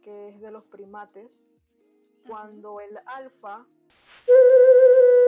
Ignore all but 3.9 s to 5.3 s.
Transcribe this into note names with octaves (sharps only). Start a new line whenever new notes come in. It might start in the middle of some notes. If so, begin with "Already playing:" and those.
B4
C5
B4
C5
B4
C5
B4
C5
B4
C5
B4